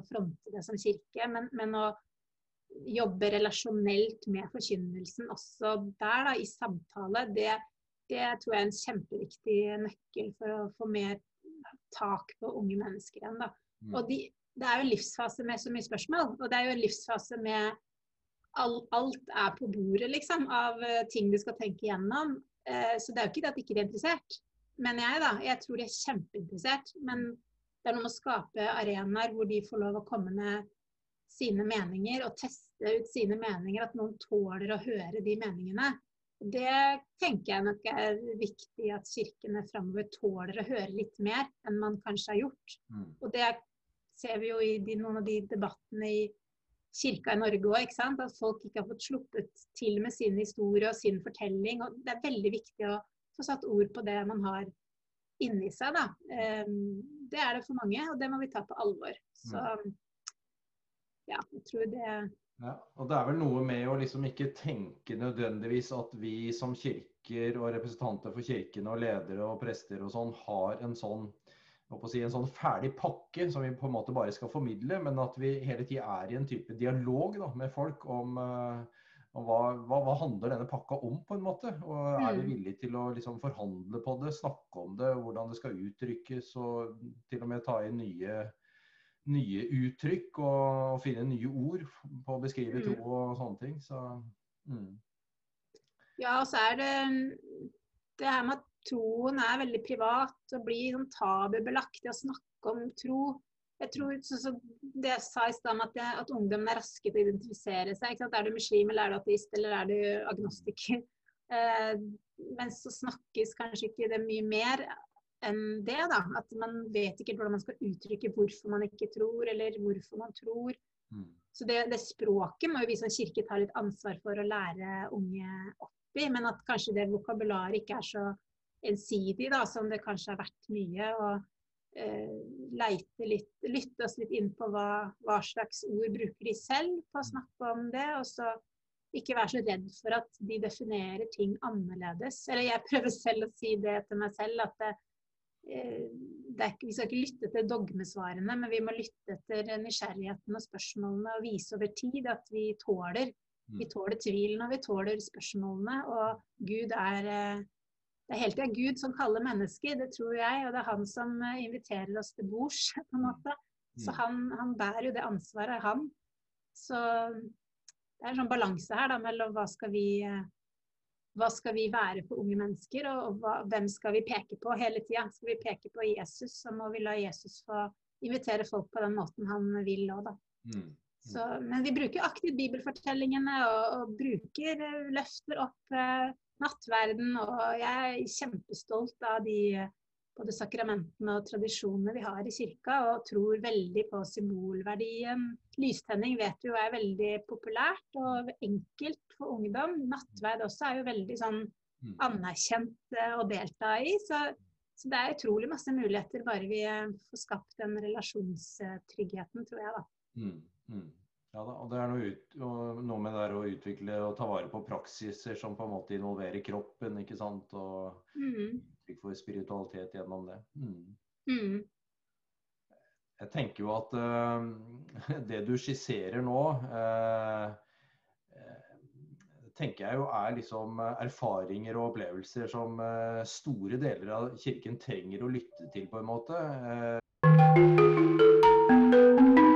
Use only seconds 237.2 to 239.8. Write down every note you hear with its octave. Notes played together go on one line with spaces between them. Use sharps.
D#3
G5
F4
G#4
E4
A4
A#5
B3
B4
C4
D#4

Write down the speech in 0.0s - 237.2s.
og fronte det som kirke, men, men å jobbe relasjonelt med forkynnelsen også der, da, i samtale, det, det, tror jeg er en kjempeviktig nøkkel for å få mer tak på unge mennesker igjen. Da. Mm. Og de, det er jo en livsfase med så mye spørsmål, og det er jo en livsfase med all, alt er på bordet, liksom, av uh, ting du skal tenke igjennom. Uh, så det er jo ikke det at de ikke er interessert. Men jeg, da. Jeg tror de er kjempeinteressert. Men det er noe med å skape arenaer hvor de får lov å komme med sine meninger og teste ut sine meninger, at noen tåler å høre de meningene. Det tenker jeg nok er viktig at kirkene framover tåler å høre litt mer enn man kanskje har gjort. Mm. Og det ser vi jo i de, noen av de debattene i kirka i Norge òg, at folk ikke har fått sluppet til med sin historie og sin fortelling. og Det er veldig viktig å få satt ord på det man har inni seg. Da. Um, det er det for mange, og det må vi ta på alvor. Så mm ja, jeg tror det ja, og Det er vel noe med å liksom ikke tenke nødvendigvis at vi som kirker og representanter for kirkene og ledere og prester og sånn har en sånn si, en sånn ferdig pakke som vi på en måte bare skal formidle, men at vi hele tida er i en type dialog da, med folk om, uh, om hva, hva, hva, handler denne pakka om, på en måte. Og er vi mm. villige til å liksom, forhandle på det, snakke om det, hvordan det skal uttrykkes, og til og med ta inn nye nye uttrykk og, finne nye ord på å beskrive mm. tro og sånne ting. Så, mm. Ja, og så er det det her med at troen er veldig privat og blir sånn tabubelagt i å snakke om tro. Jeg tror, så, så Det jeg sa i stad, at, at ungdommen er raske til å identifisere seg. Er du muslim, eller er du ateist, eller er du agnostiker? Eh, men så snakkes kanskje ikke det mye mer enn det. da, At man vet ikke hvordan man skal uttrykke hvorfor man ikke tror, eller hvorfor man tror. Mm. Så det, det, språket må jo vi som kirke ta litt ansvar for å lære unge opp i. Men at kanskje det vokabularet ikke er så ensidig da, som det kanskje har vært mye. og eh, leite litt, lytte oss litt inn på hva, hva, slags ord bruker de selv på å snakke om det. Og så ikke være så redd for at de definerer ting annerledes. Eller jeg prøver selv å si det til meg selv, at det, eh, det er, vi skal ikke lytte til dogmesvarene, men vi må lytte etter nysgjerrigheten og spørsmålene og vise over tid at vi tåler. Vi mm. tåler tvilen og vi tåler spørsmålene. Og Gud er eh, det er hele tida Gud som kaller mennesker, det tror jeg. Og det er han som eh, inviterer oss til bords, på en måte. Så mm. han, han bærer jo det ansvaret, han. Så det er en sånn balanse her da, mellom hva skal vi hva skal vi være for unge mennesker, og, hva, hvem skal vi peke på hele tida? Skal vi peke på Jesus, så må vi la Jesus få invitere folk på den måten han vil òg, da. Mm. Så, men vi bruker aktivt bibelfortellingene og, og bruker, eh, løfter opp eh, nattverden. Og jeg er kjempestolt av de både sakramentene og tradisjonene vi har i kirka, og tror veldig på symbolverdien. Lystenning vet vi jo er veldig populært og enkelt for ungdom. Nattverd også er jo veldig sånn mm. anerkjent eh, å delta i. Så, så, det er utrolig masse muligheter bare vi eh, får skapt den relasjonstryggheten, tror jeg, da. Mm, mm. Ja da, og det er noe, ut, noe med det å utvikle og ta vare på praksiser som på en måte involverer kroppen, ikke sant. Og mm. Uttrykk for spiritualitet gjennom det. Mm. Mm. Jeg tenker jo at uh, det du skisserer nå, uh, tenker jeg jo er liksom erfaringer og opplevelser som uh, store deler av kirken trenger å lytte til, på en måte.